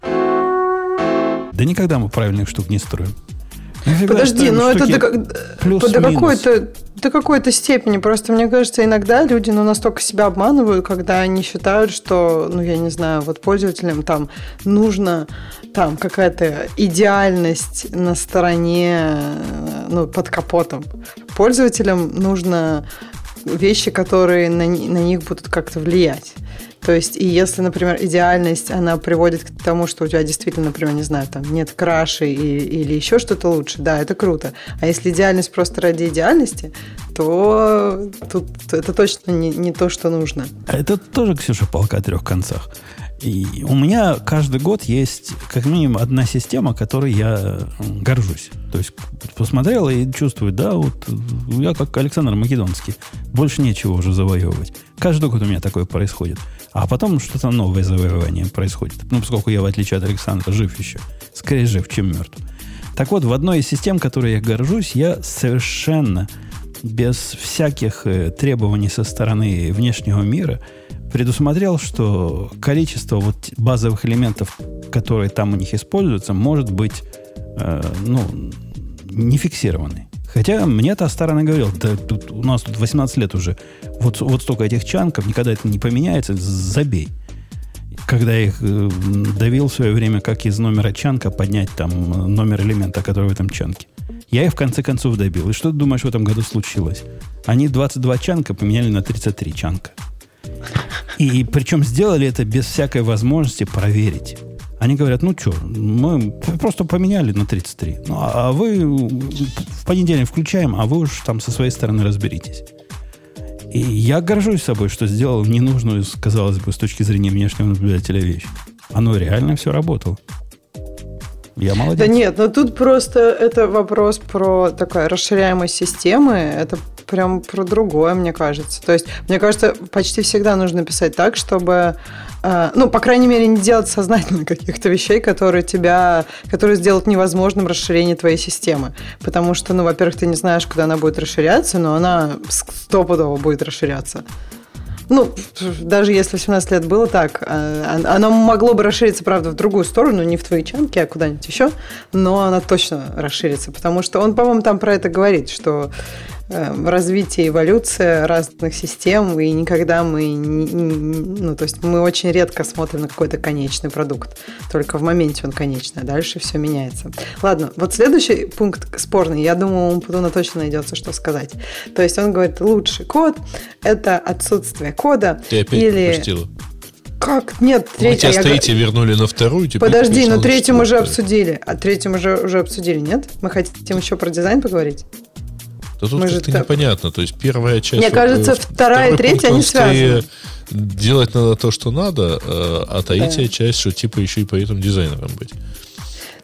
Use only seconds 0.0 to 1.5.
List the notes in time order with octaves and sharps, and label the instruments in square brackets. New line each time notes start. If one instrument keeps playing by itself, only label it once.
[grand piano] E3 A3 C4 [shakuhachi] F#4
[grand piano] E3 A3 C4